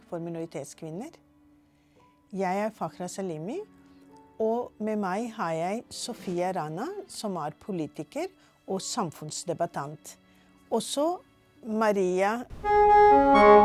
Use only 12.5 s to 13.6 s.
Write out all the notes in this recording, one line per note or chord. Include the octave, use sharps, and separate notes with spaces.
G#4
G#4
C#4
G#3 C#6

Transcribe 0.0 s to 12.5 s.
for minoritetskvinner. Jeg er Fakhra Salimi, og med meg har jeg Sofia Rana, som er politiker og samfunnsdebattant. Også Maria,